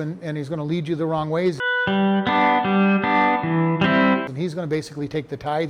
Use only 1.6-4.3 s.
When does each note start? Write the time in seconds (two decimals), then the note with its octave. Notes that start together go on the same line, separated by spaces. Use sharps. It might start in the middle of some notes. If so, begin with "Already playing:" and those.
Already playing: B4
1.87 G3
2.27 B3 D4
2.65 G3
3.04 B3 D4
3.43 E3
3.81 G3 C4 E4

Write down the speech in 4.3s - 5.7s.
And he's going to basically take the tithe.